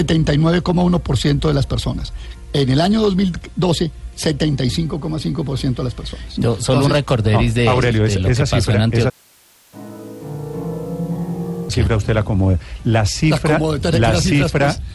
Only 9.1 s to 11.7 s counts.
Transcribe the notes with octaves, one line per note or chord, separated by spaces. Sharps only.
A2 G#3 B3 C#4 D#4 E4
B1 A#2 D3
E3 F3 G#3 C#4 E4 F4
G1 C2 C3 A#4 G#5 B6
D5 D6 G#6